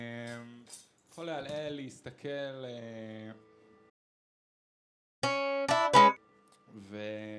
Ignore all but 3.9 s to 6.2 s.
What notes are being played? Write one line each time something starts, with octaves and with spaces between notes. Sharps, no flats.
C#4
D4 E4
G#3 C#4 B4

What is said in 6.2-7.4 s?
ו...